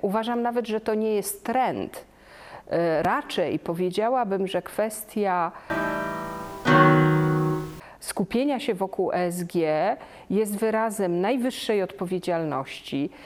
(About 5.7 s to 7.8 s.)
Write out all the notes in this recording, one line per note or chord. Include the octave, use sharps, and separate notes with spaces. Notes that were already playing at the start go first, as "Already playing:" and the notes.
Already playing: A2 E3 G3 D#4
D#3 F#3 B3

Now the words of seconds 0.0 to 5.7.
Uważam nawet, że to nie jest trend. E, Raczej powiedziałabym, że kwestia